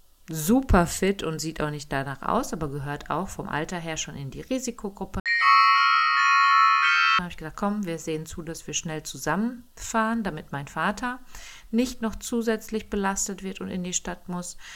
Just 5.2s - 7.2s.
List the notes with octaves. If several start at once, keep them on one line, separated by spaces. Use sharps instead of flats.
A#6 C7 D7
C#6 D#6 E6 B6 C#7 D7
E6 F6 D#7
A6 D#7
E6
F6 G6 B6 C#7 E7 G7